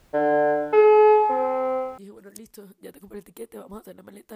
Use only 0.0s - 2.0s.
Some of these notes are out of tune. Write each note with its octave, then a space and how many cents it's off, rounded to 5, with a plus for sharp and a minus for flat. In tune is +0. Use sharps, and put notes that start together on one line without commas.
D3 +15
G#4 +45
C4 -15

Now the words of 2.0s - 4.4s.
dije, bueno, listo, ya te compré el tiquete, vamos a hacer la maleta,